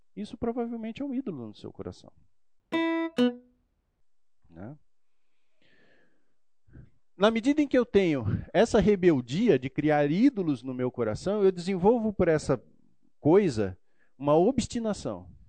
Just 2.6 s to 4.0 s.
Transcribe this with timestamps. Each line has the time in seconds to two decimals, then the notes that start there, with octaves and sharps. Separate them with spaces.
2.73 E4
3.18 B3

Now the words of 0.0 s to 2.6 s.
Isso provavelmente é um ídolo no seu coração.